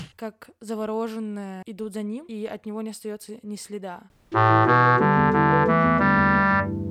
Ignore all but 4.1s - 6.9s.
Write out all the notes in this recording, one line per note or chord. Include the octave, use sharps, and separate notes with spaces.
A2 G4
E3
B2 B3
B4
D3 G3
E2
D3 E3
B3
E3 A3
E2
D3 G3
E2
A3
G2
E3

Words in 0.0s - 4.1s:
Как завороженные идут за ним, и от него не остается ни следа.